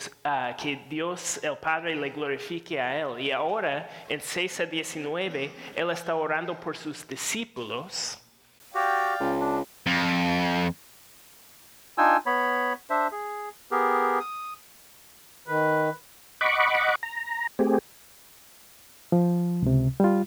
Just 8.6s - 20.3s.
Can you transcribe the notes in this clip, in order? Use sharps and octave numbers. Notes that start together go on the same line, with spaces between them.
F#4 G4 D5 F5 G5
C#2
D4
F2
D4 D#4 F4 G5 G#5 E6
B3 C#5 B5
D4 C5 E5
G#4
B3 G4 G#4 A#4
D#6
D#3 B4
D#5 F#5 B5 C#6 D6
A#5
A3 C4 G4 G#4
F3
C#2 C3
G3 F4